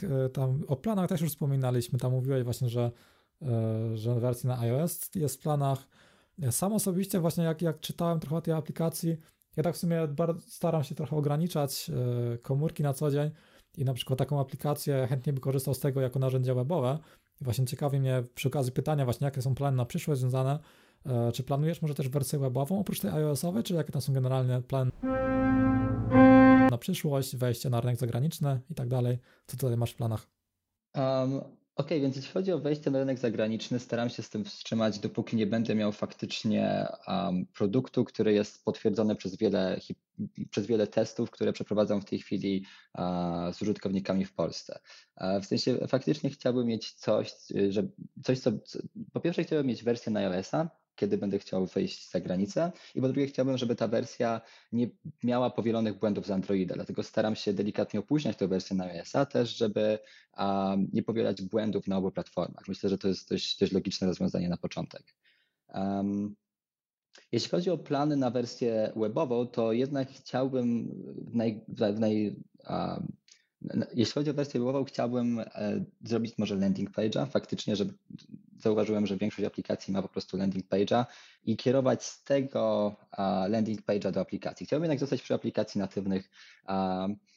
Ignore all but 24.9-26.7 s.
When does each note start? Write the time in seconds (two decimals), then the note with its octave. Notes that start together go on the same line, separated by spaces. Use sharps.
25.03 A#1 G#2 C4
26.11 C4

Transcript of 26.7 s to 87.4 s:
na przyszłość, wejście na rynek zagraniczny i tak dalej? Co tutaj masz w planach? Um, OK, więc jeśli chodzi o wejście na rynek zagraniczny, staram się z tym wstrzymać, dopóki nie będę miał faktycznie um, produktu, który jest potwierdzony przez wiele, przez wiele testów, które przeprowadzam w tej chwili uh, z użytkownikami w Polsce. Uh, w sensie faktycznie chciałbym mieć coś, że coś, co, po pierwsze chciałbym mieć wersję na iOS-a, kiedy będę chciał wyjść za granicę. I po drugie, chciałbym, żeby ta wersja nie miała powielonych błędów z Androida, dlatego staram się delikatnie opóźniać tę wersję na iOS-a też, żeby um, nie powielać błędów na obu platformach. Myślę, że to jest dość, dość logiczne rozwiązanie na początek. Um, jeśli chodzi o plany na wersję webową, to jednak chciałbym w naj, w naj, jeśli chodzi o wersję webową, chciałbym e, zrobić może landing page'a, faktycznie, żeby zauważyłem, że większość aplikacji ma po prostu landing page'a i kierować z tego landing page'a do aplikacji. Chciałbym jednak zostać przy aplikacji natywnych,